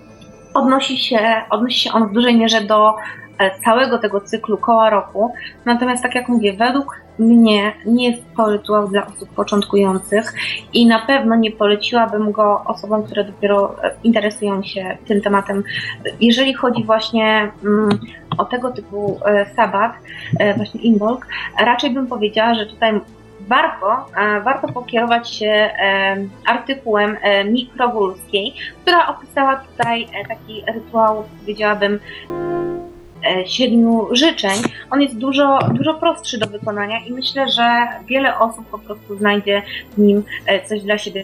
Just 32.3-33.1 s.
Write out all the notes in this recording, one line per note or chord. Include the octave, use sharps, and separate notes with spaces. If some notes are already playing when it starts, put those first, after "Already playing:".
Already playing: D#3 G#3 C4 F4